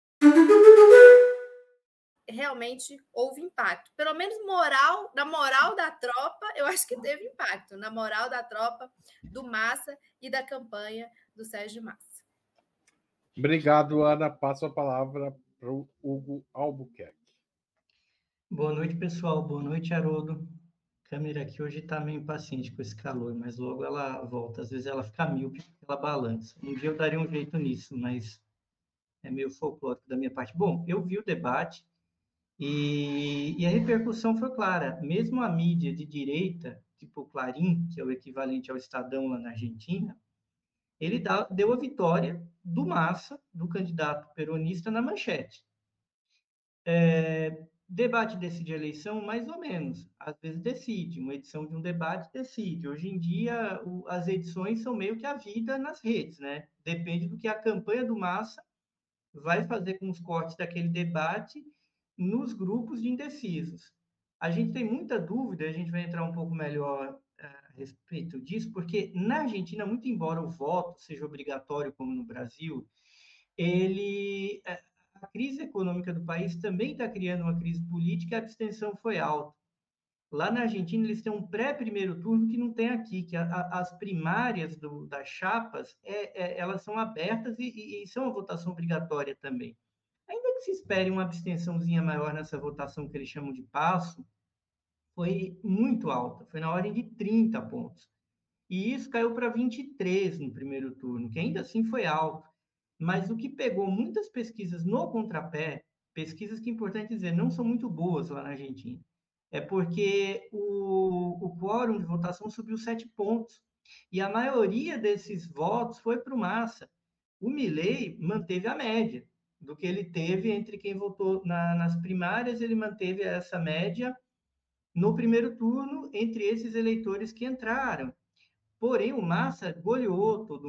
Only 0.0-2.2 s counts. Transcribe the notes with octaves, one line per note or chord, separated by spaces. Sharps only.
D4
E4
G#4
A4
G#4
B4